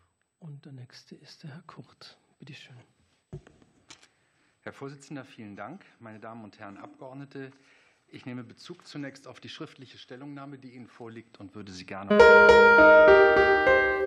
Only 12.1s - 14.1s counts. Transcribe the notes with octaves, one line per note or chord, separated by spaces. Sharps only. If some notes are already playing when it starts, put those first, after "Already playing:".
Already playing: G#3
A#4
A#4
D#4
G4
G4
C5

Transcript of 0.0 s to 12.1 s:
Und der nächste ist der Herr Kurt. Bitte schön. Herr Vorsitzender, vielen Dank. Meine Damen und Herren Abgeordnete, ich nehme Bezug zunächst auf die schriftliche Stellungnahme, die Ihnen vorliegt, und würde sie gerne